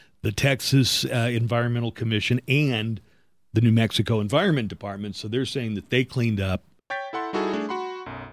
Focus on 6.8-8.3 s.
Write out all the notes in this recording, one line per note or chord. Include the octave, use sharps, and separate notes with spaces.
C#5 G5 G6 A6 B6
E4 A4 F#5 C6
G3 D#4 E4 F#4 G#4 A4
A3 D4 G#4
F#4 F#5 B5 C6
B1 F#2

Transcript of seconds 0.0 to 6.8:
the Texas uh, Environmental Commission, and the New Mexico Environment Department. So they're saying that they cleaned up